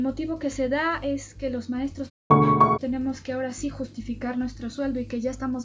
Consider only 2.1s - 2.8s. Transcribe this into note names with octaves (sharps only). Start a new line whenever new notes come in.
E1 D2 D3 A3 C#6
C#6